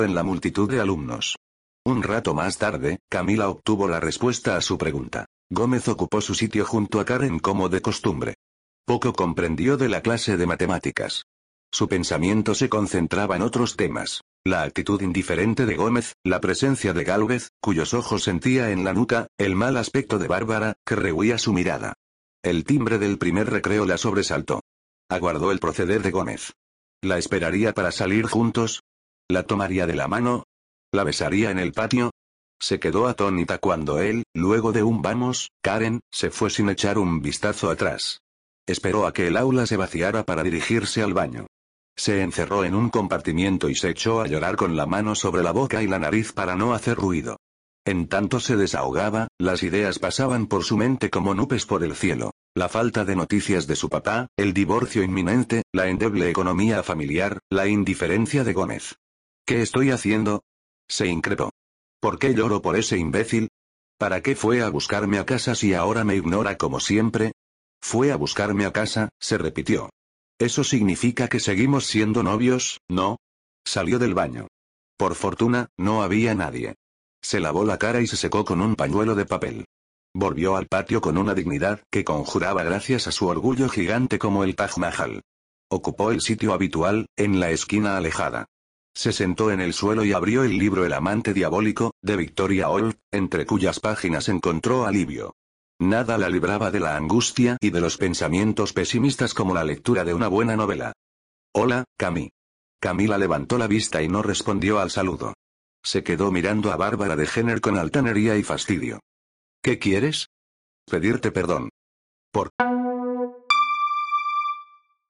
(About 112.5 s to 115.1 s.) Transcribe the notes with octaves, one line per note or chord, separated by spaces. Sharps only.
B3
D6